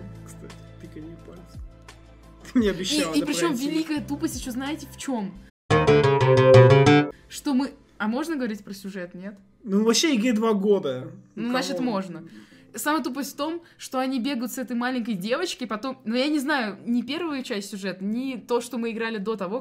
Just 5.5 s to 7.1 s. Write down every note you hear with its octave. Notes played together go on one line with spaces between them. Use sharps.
D#2 D#3
D2 D3
C#3
C3
C3
B2
C#3
D3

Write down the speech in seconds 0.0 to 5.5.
это, кстати, тыканье пальцем. Ты И, обещала, и причем пройти. великая тупость еще знаете в чем?